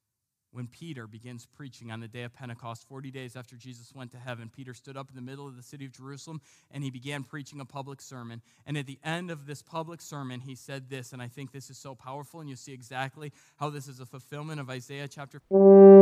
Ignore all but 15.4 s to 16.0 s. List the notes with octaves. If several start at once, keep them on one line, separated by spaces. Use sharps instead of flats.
G3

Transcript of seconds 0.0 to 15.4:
When Peter begins preaching on the day of Pentecost, 40 days after Jesus went to heaven, Peter stood up in the middle of the city of Jerusalem and he began preaching a public sermon. And at the end of this public sermon, he said this, and I think this is so powerful, and you'll see exactly how this is a fulfillment of Isaiah chapter